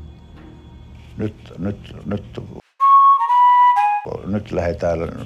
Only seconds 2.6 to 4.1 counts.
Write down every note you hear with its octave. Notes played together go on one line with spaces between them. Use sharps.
C#6
A#5
B5
G#5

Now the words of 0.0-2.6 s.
Nyt, nyt, nyt,